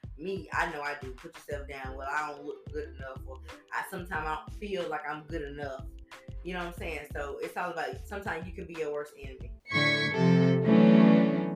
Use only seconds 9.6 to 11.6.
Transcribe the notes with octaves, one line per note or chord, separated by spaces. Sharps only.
A2 D3 C#6 G#6 B6 C#7
C3 F3 A4
E3 F#3 A3 B3 C#4 D4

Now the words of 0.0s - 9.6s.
me, I know I do, put yourself down. Well, I don't look good enough or I sometimes I don't feel like I'm good enough. You know what I'm saying? So it's all about sometimes you can be your worst enemy.